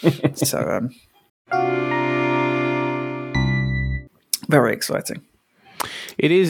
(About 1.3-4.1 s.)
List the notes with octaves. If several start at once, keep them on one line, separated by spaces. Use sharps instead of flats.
C3 D4 F4 F#4 F5
A#5
C2 B6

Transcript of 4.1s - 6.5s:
very exciting. It is.